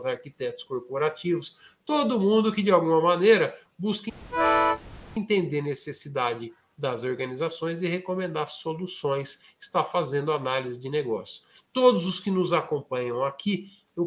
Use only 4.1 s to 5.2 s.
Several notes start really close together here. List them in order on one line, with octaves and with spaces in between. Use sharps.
B4 E4 D5 A4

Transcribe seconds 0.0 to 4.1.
arquitetos corporativos, todo mundo que de alguma maneira busca